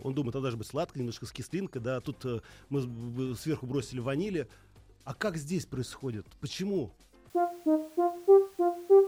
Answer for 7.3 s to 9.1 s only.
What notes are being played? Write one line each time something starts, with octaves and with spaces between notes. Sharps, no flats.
F4
D#4
F4
G4
F4
G4